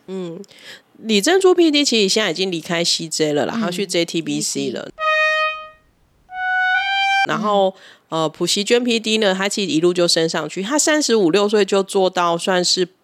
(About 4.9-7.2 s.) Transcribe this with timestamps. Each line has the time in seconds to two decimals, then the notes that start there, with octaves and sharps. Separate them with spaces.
5.00 D#5
6.31 F#5
6.75 G5